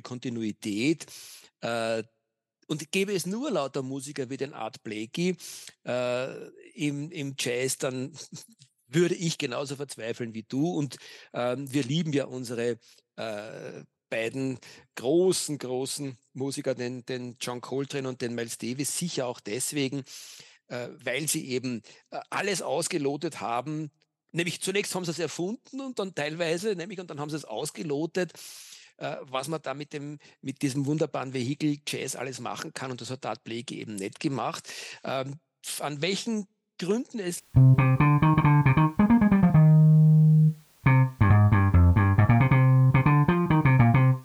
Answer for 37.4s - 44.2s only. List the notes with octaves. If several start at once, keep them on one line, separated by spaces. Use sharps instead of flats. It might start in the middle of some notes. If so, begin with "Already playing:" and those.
C3
C3
D3
D#3
D#3
D3
C3
D#3
G#3
A#3
G#3
G3
F3
D#3
C3
G2
G#2
G2
F2
G2
G#2
A#2
C3
C3
C3
D3
F3
D#3
C3
A#2
C3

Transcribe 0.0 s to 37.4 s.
Kontinuität. Äh, und gäbe es nur lauter Musiker wie den Art Blakey äh, im, im Jazz, dann würde ich genauso verzweifeln wie du. Und ähm, wir lieben ja unsere äh, beiden großen, großen Musiker, den, den John Coltrane und den Miles Davis, sicher auch deswegen, äh, weil sie eben äh, alles ausgelotet haben. Nämlich zunächst haben sie es erfunden und dann teilweise, nämlich und dann haben sie es ausgelotet äh, was man da mit dem, mit diesem wunderbaren Vehikel Jazz alles machen kann. Und das hat Art Blake eben nicht gemacht. Ähm, an welchen Gründen es